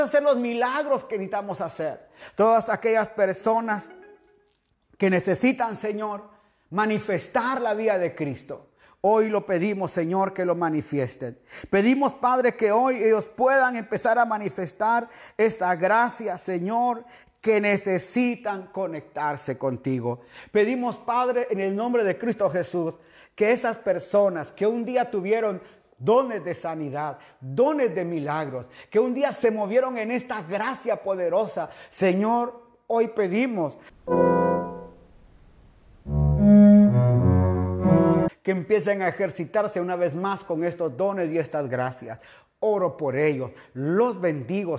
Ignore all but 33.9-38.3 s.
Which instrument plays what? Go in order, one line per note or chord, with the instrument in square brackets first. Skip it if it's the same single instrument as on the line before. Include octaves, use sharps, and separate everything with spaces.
[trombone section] C2 F2 F3 B4
[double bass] D2
G#3
B2
F#2
E3 F#3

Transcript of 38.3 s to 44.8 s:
que empiecen a ejercitarse una vez más con estos dones y estas gracias. Oro por ellos, los bendigo,